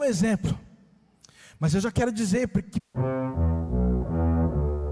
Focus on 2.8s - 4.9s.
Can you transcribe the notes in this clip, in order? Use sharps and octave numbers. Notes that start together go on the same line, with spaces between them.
C3
E2
B1
E2
D2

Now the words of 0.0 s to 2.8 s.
exemplo. Mas eu já quero dizer que